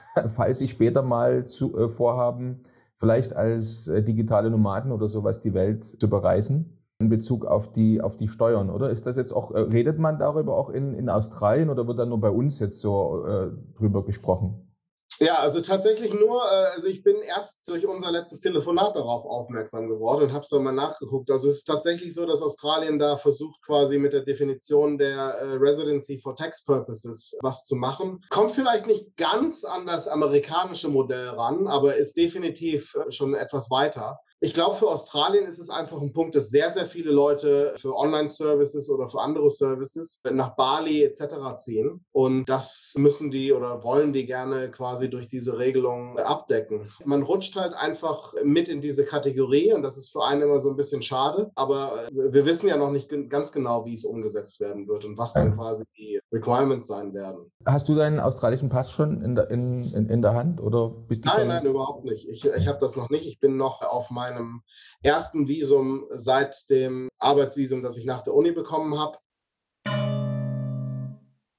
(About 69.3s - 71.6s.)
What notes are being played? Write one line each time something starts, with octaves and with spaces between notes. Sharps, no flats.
C3 G#3 D5